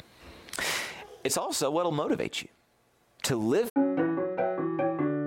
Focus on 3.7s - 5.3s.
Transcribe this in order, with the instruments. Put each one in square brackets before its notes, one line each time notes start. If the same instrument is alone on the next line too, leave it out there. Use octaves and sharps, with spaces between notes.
[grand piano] F#3 [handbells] C#4
[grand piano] E3 [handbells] E4 B4 F#5
[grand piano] F#3 [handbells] F#4
[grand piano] F#3 [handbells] B4 E5 G5
[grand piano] E3 [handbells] F#4
[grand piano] E3 [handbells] C#5 G5
[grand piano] D3 [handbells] F#4